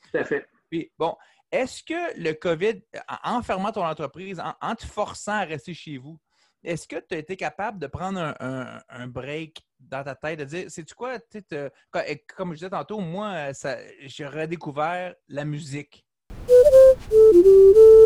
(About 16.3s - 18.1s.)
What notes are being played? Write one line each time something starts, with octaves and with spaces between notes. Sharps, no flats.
B4
D5
C5
A4
F4
G4
A4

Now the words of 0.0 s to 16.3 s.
Tout à fait. Puis, bon, est-ce que le COVID, en fermant ton entreprise, en, te forçant à rester chez vous, est-ce que tu as été capable de prendre un, break dans ta tête, de dire, c'est-tu quoi, comme je disais tantôt, moi, j'ai redécouvert la musique